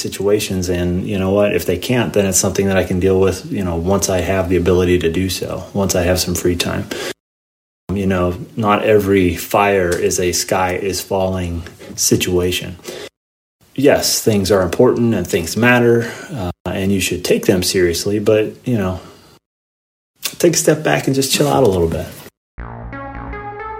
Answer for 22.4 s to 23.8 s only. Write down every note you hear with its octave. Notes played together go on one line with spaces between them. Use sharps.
A#1
C#4
A#1
G#4
A4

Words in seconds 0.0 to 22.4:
situations. And, you know what, if they can't, then it's something that I can deal with, you know, once I have the ability to do so, once I have some free time. You know, not every fire is a sky is falling situation. Yes, things are important and things matter, uh, and you should take them seriously, but, you know, take a step back and just chill out a little bit.